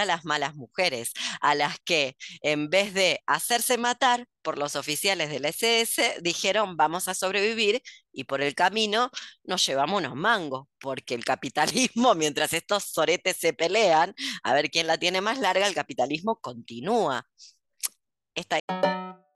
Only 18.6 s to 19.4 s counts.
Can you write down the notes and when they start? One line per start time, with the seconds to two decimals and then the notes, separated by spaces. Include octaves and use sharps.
18.69 F#3
18.83 F#3 D5